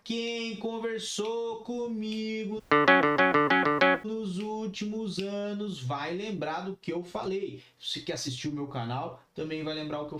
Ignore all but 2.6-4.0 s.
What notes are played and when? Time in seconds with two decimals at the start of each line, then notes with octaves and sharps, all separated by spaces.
2.71 D3
2.88 F#3 C#4
3.03 D3
3.18 F#3 C#4
3.34 D3
3.50 F#3 C#4
3.65 D3
3.81 F#3 C#4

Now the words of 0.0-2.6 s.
quem conversou comigo